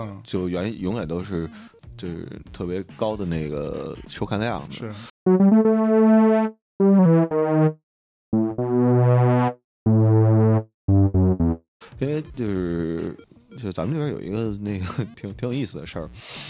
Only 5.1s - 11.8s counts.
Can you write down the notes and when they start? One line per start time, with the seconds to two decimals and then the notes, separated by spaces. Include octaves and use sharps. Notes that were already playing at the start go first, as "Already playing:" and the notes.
5.26 F#3
5.40 G3
5.51 A3
5.65 A3
6.80 G3
6.99 F#3
7.06 E3
7.31 D#3
8.33 A2
8.58 B2
9.86 A2
10.88 G2
11.14 F#2
11.40 E2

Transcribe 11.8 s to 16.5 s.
因为就是就咱们这边有一个那个 挺挺有意思的事儿。